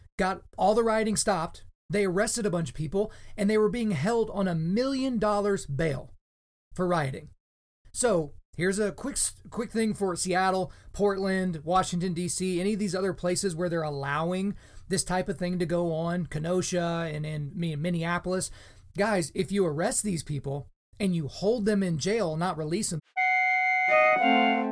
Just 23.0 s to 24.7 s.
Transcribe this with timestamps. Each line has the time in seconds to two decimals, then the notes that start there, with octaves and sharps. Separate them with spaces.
23.17 F#5 C7
23.89 D#5
24.20 A3 C4 F5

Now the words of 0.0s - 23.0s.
got all the rioting stopped. They arrested a bunch of people and they were being held on a million dollars bail for rioting. So, here's a quick quick thing for Seattle, Portland, Washington D.C., any of these other places where they're allowing this type of thing to go on, Kenosha and in Minneapolis. Guys, if you arrest these people, and you hold them in jail, not release them